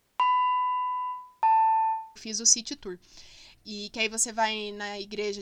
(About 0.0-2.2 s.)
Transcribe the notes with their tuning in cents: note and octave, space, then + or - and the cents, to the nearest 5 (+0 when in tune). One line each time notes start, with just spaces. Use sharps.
B5 +20
A5 +15